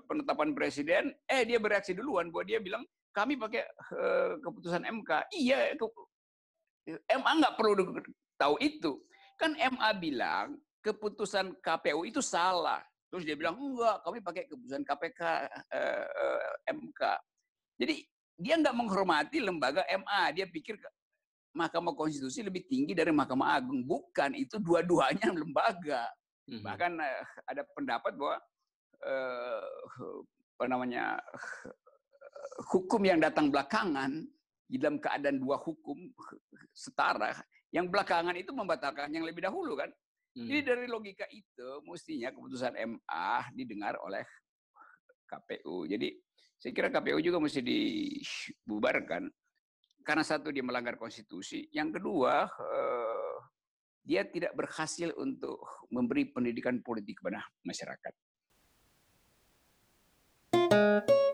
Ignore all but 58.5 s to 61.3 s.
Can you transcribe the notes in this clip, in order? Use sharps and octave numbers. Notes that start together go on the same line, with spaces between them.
F4
G#3
C#5